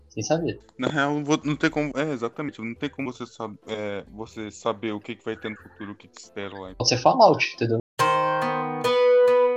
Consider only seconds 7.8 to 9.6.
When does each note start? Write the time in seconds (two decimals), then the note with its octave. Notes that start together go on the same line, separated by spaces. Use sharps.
7.99 D#3 C5
8.42 B3
8.84 B3 B4
9.28 B3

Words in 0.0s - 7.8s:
Sem saber. Na real, não tem como. É, exatamente. Não tem como você, sab, é, você saber o que, que vai ter no futuro, o que te espera lá. Pode ser Fallout, entendeu?